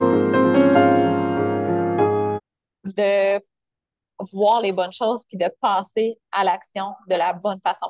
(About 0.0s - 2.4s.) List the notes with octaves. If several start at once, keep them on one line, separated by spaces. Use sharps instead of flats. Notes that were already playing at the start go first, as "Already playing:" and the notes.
Already playing: G#2 F3 A#3 C4 A#4 C5
G#2
C4 C5
F3
C#4 C#5
G#2 F4 F5
F3
G#2
F3
G#2 G#4 G#5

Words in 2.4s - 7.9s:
de voir les bonnes choses puis de passer à l'action de la bonne façon.